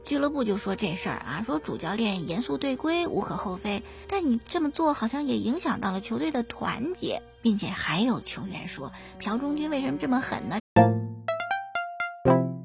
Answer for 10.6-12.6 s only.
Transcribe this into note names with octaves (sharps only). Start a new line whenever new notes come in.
A2 F3 A#3 A5
E5
F5
G5
F5
F5
C3 F3 C4 E4